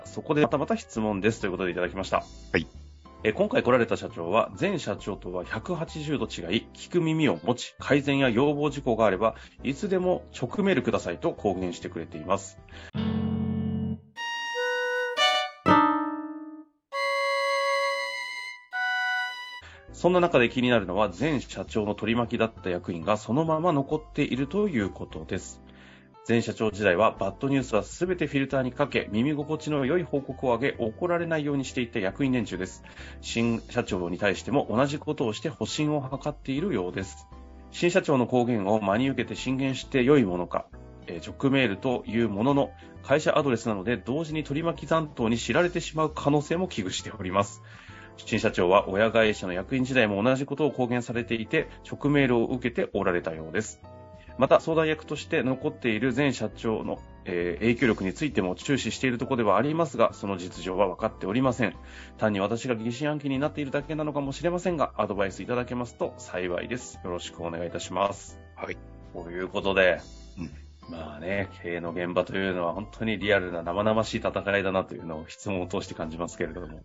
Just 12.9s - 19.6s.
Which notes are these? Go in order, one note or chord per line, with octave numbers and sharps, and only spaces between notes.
C#2 F#2 A3
A#5
B4
D5 D#5 F#5
D4 D#4 E5
C#5 B5 C7
F#5 B5